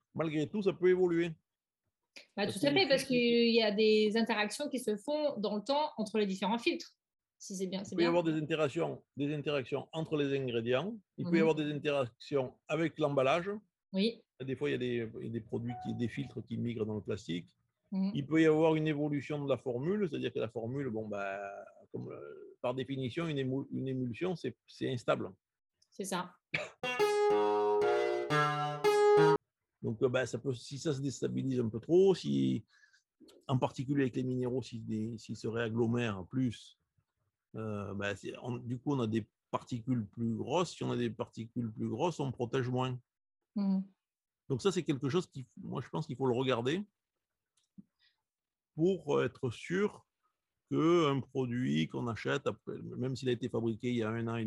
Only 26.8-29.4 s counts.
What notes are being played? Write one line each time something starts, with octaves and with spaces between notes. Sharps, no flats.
B3
G#4
G#2
A#2
D3
G#4
D#3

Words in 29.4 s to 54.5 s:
Donc, euh, bah, ça peut, si ça se déstabilise un peu trop, si, en particulier avec les minéraux, s'ils si s'ils se réagglomèrent plus, euh, bah, on- du coup, on a des particules plus grosses. Si on a des particules plus grosses, on protège moins. Mhm. Donc ça, c'est quelque chose qui, moi, je pense qu'il faut le regarder pour être sûr qu'un produit qu'on achète, même s'il a été fabriqué il y a un an et